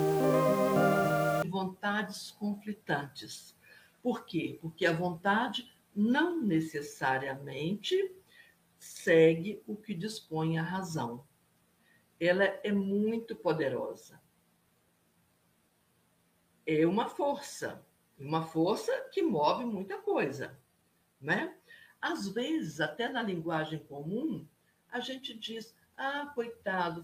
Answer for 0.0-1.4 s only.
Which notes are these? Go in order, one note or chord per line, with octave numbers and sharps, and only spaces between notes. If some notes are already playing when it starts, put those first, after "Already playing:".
Already playing: D#3 G4
C4 D5
C5 D#5
G3
D#3 D5 F5
D#3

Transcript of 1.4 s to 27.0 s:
vontades conflitantes por quê? Porque a vontade não necessariamente segue o que dispõe a razão. Ela é muito poderosa. É uma força, uma força que move muita coisa, né? Às vezes, até na linguagem comum, a gente diz: "Ah, coitado,